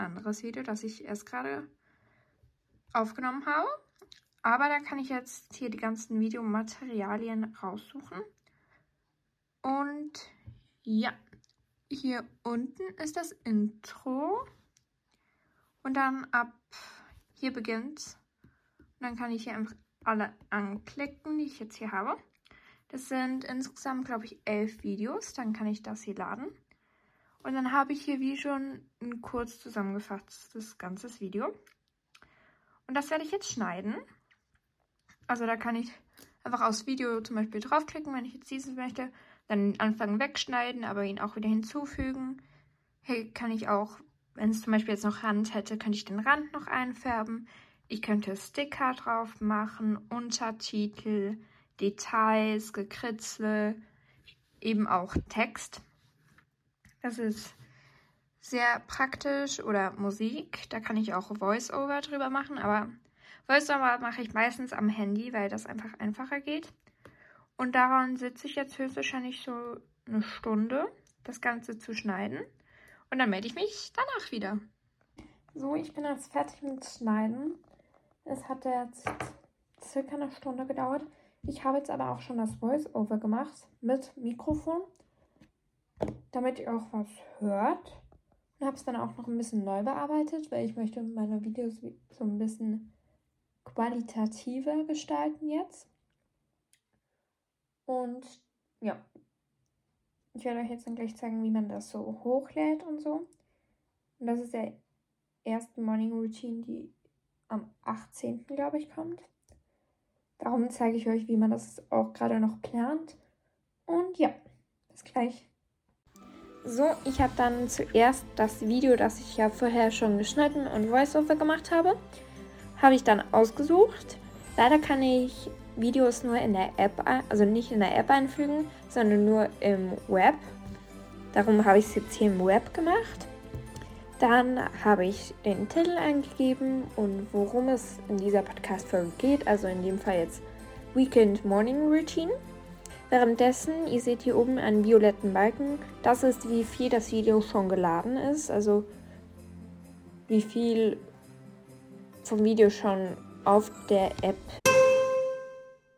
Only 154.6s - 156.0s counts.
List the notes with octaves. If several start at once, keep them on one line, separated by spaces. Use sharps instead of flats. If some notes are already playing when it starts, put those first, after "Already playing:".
C5